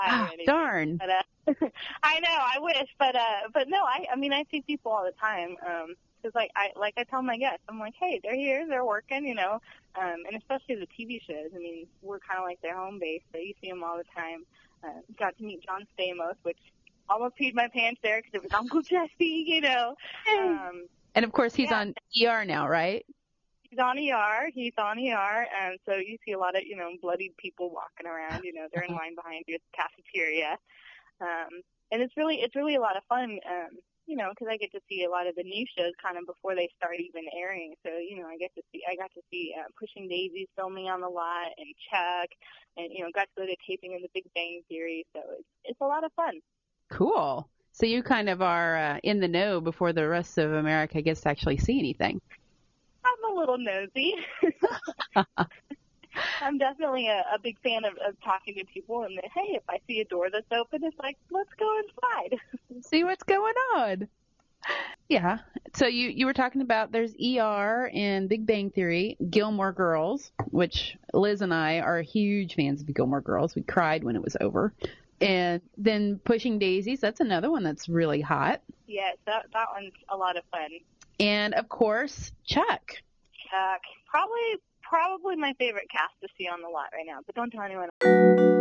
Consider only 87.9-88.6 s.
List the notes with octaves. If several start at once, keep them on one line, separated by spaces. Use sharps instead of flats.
F#3 A3 D4 F#4 B4
F#3 A3 D4 F#4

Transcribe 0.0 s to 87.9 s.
Ah, darn. But, uh, I know, I wish, but uh, but no, I I mean I see people all the time. Um, because like I like I tell my guests, I'm like, hey, they're here, they're working, you know, um, and especially the TV shows. I mean, we're kind of like their home base, so you see them all the time. Uh, got to meet John Stamos, which almost peed my pants there because it was Uncle Jesse, you know. Um, And of course, he's Yeah. on ER now, right? he's on ER. He's on ER, and so you see a lot of you know bloodied people walking around. You know, they're in line behind you at the cafeteria, um, and it's really it's really a lot of fun. Um, you know, because I get to see a lot of the new shows kind of before they start even airing. So you know, I get to see I got to see uh, Pushing Daisies filming on the lot, and Chuck, and you know, got to go to taping in The Big Bang Theory. So it's it's a lot of fun. Cool. So you kind of are uh, in the know before the rest of America gets to actually see anything. I'm a little nosy. I'm definitely a, a big fan of, of talking to people and that, hey, if I see a door that's open, it's like, let's go inside. see what's going on. Yeah. So you you were talking about there's ER and Big Bang Theory, Gilmore Girls, which Liz and I are huge fans of Gilmore Girls. We cried when it was over. And then Pushing Daisies, that's another one that's really hot. yes, that that one's a lot of fun. And of course, Chuck. Chuck, probably probably my favorite cast to see on the lot right now, but don't tell anyone